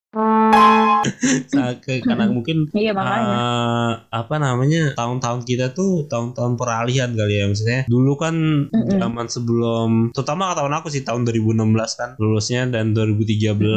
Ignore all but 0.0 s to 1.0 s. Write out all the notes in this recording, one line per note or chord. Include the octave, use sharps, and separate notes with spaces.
A3
G#5 C6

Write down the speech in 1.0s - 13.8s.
Ke- karena mungkin iya makanya. eh, apa namanya tahun-tahun kita tuh tahun-tahun peralihan kali ya. Maksudnya dulu kan zaman sebelum terutama tahun aku sih tahun 2016 kan lulusnya dan 2013